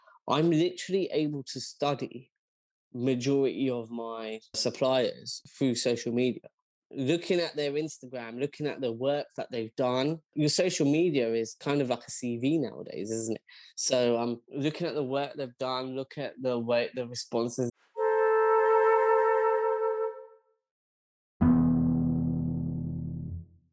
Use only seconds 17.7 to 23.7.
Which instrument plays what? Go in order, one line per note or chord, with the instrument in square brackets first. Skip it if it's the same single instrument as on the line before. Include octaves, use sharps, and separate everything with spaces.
[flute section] A4 C5 A#5
[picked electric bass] F1 E3 B3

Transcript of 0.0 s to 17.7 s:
I'm literally able to study majority of my suppliers through social media looking at their Instagram, looking at the work that they've done. Your social media is kind of like a CV nowadays, isn't it? So I'm um looking at the work they've done, look at the way the responses